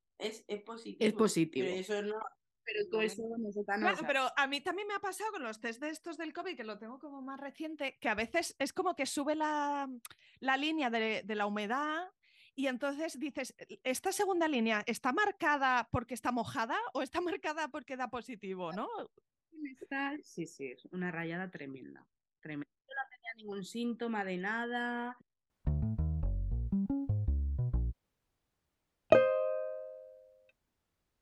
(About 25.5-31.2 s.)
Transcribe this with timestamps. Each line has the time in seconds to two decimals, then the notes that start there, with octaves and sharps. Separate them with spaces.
25.67 D2
25.82 A2
25.98 D#2
26.23 F#1
26.51 A#1
26.72 G3
26.90 C#4
27.09 G#2
27.27 C#2
27.58 B2
27.73 A#1
29.12 C5 D#5